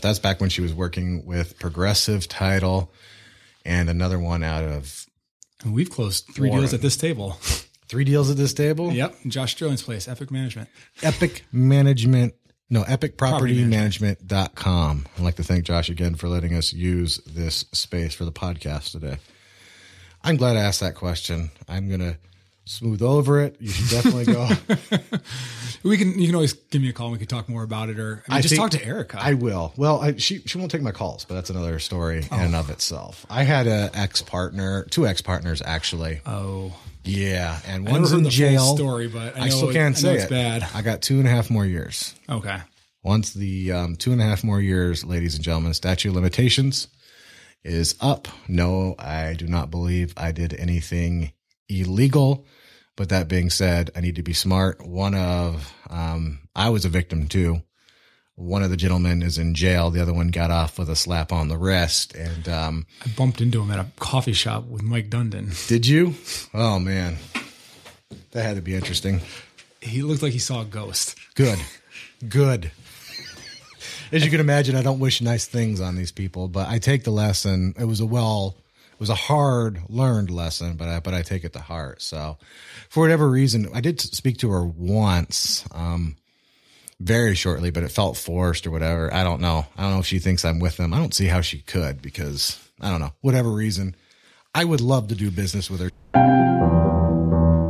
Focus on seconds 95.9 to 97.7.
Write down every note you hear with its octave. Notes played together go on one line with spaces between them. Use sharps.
C3 F5 G5
F3
E2
E2
E2
E2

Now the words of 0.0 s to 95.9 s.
That's back when she was working with Progressive Title and another one out of. And we've closed three Warren. deals at this table. Three deals at this table? Yep. Josh Sterling's place, Epic Management. Epic Management no, epicpropertymanagement.com. I'd like to thank Josh again for letting us use this space for the podcast today. I'm glad I asked that question. I'm going to smooth over it. You should definitely go. We can you can always give me a call and we can talk more about it or I mean, I just talk to Erica. I will. Well, I, she she won't take my calls, but that's another story in oh. and of itself. I had a ex partner, two ex partners actually. oh. Yeah, and one's in the jail. story, but I, I, still it- can't I know say it's it. bad. I got two and a half more years. Okay. Once the um, two and a half more years, ladies and gentlemen, statute of limitations is up. No, I do not believe I did anything illegal. But that being said, I need to be smart. One of, um, I was a victim too. One of the gentlemen is in jail. The other one got off with a slap on the wrist. And, um, I bumped into him at a coffee shop with Mike Dundon. did you? Oh man, that had to be interesting. He looked like he saw a ghost. Good. Good. As you can imagine, I don't wish nice things on these people, but I take the lesson. It was a well, it was a hard learned lesson, but I, but I take it to heart. So for whatever reason, I did speak to her once, um, very shortly, but it felt forced or whatever. I don't know. I don't know if she thinks I'm with them. I don't see how she could because I don't know, whatever reason. I would love to do business with her.